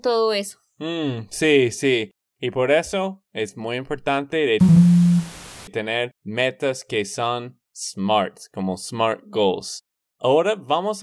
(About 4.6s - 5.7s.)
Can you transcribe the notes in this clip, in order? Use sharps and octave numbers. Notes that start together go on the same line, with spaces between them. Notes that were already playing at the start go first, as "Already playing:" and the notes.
F#3
E3
F3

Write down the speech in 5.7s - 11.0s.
tener metas que son SMART, como SMART Goals. Ahora vamos